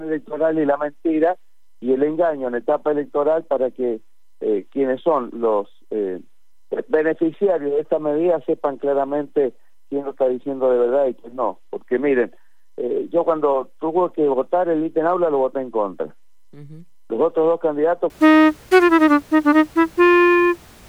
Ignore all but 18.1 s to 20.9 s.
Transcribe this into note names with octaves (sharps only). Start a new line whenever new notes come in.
D#4
F#4
F4
E4
D#4
D4
D#4
D4
D#4
E4
F4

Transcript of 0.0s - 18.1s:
electoral y la mentira y el engaño en etapa electoral para que eh, quienes son los eh, beneficiarios de esta medida sepan claramente quién lo está diciendo de verdad y quién no. Porque miren, eh, yo cuando tuve que votar el ítem aula lo voté en contra. Los otros dos candidatos